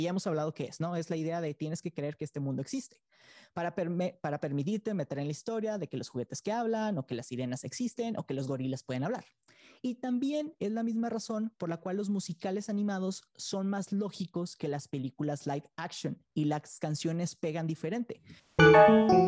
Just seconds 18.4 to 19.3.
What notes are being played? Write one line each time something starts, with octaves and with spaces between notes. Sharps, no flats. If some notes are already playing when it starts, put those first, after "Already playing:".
D#3 E3 A4 G#5 D6 F#6
D#5 G#5 A5 C#6
A3
F3 F#4